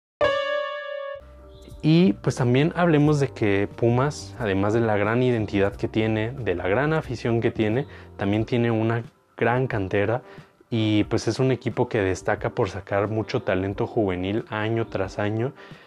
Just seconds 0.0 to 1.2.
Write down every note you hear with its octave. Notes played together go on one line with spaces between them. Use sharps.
C#5 D5